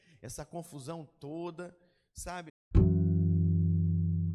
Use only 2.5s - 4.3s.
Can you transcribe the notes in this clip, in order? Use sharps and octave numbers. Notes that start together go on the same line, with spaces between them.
F#2 E3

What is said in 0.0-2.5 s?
essa confusão toda, sabe?